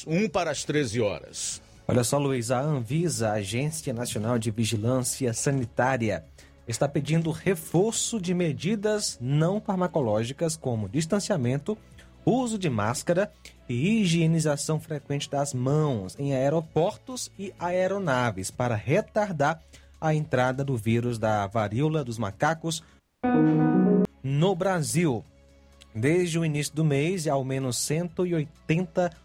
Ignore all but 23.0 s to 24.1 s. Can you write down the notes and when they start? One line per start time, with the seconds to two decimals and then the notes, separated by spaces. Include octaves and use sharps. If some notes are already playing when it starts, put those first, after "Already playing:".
23.24 B3
23.34 D#3 A#3
23.53 D#3
23.59 B3
23.74 F#3
23.86 G#3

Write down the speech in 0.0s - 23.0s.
um para as 13 horas. Olha só, Luiz, a Anvisa, a Agência Nacional de Vigilância Sanitária, está pedindo reforço de medidas não farmacológicas como distanciamento, uso de máscara e higienização frequente das mãos em aeroportos e aeronaves para retardar a entrada do vírus da varíola dos macacos